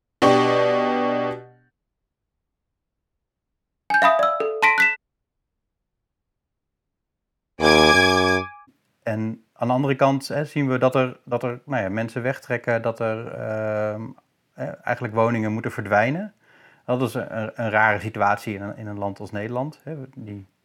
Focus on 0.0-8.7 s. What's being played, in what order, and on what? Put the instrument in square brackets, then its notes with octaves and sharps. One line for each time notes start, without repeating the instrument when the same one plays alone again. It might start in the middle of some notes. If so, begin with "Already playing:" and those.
[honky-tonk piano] B2 D4 G4 C#6
[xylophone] G#5 G6
E5 F5 B5 D#6
D5 E6
A4
A5 C6 A#6 B6 D7
F#6 B6 E7
[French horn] D#2 [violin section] G#5 D6 G#6
[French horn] F#2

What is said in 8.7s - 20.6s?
en aan de andere kant hè, zien we dat er, dat er nou ja, mensen wegtrekken, dat er eigenlijk woningen moeten verdwijnen. Dat is een, een rare situatie in een, in een land als Nederland, hè, die